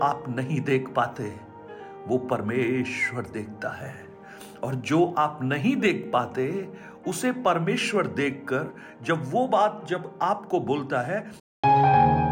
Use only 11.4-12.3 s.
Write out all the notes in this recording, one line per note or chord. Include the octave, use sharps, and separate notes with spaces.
C#3 G#5
G5
D#2 G#5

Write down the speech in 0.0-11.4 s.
आप नहीं देख पाते, वो परमेश्वर देखता है। और जो आप नहीं देख पाते, उसे परमेश्वर देखकर जब वो बात जब आपको बोलता है,